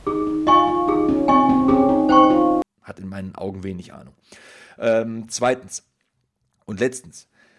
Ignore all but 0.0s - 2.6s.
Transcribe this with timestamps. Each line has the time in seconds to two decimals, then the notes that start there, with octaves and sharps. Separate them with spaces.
0.07 D#4 G#4
0.27 D#4
0.47 F4 D#5 G#5 C#6
0.67 F4
0.88 D#4 G#4
1.09 C#4
1.28 C4 D#5 G#5 C#6
1.49 C4
1.68 C#4 G#4
1.89 D#4
2.09 D#4 C5 G5 C#6
2.30 F4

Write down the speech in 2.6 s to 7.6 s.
hat in meinen Augen wenig Ahnung. Ähm, zweitens und letztens,